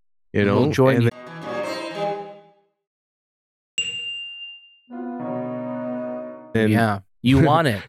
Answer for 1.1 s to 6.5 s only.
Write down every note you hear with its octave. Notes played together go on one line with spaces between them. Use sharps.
B2
E3
G2 A#2 F#3
D#4 E4 C5
E3 G3
F7
B3 C4 F4
B2 D3 D#4 C#5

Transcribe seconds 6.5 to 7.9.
then yeah. You want it.